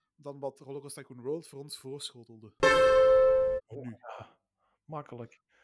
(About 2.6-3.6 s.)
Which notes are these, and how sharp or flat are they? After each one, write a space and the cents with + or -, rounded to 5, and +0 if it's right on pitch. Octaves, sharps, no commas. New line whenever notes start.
A4 +0 C5 +0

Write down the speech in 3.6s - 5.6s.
Oh, nu. Ja, makkelijk.